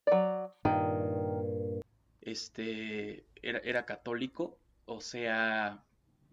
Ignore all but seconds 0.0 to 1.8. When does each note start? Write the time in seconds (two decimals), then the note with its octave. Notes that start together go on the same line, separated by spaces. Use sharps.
0.07 F#3 D5
0.65 G2 A#2 D#3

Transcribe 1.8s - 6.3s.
este, era, era católico o sea,